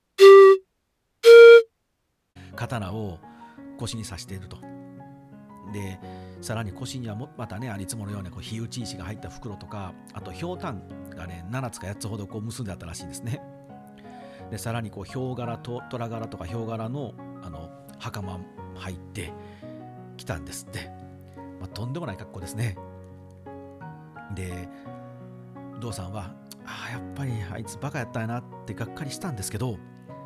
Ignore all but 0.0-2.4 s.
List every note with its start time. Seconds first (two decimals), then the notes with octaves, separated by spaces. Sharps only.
0.20 G4
1.25 A#4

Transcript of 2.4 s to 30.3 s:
刀を腰に刺していると。で さらに腰にはもまたねあいつものようにこう火打ち石が入った袋とかあとひょうたんがね7つか8つほどこう結んであったらしいんですね。でさらにこうヒョウ柄と虎柄とかヒョウ柄のあの袴入ってきたんですって、まあ、とんでもない格好ですね。で道さんはああやっぱりあいつバカやったんやなってがっかりしたんですけど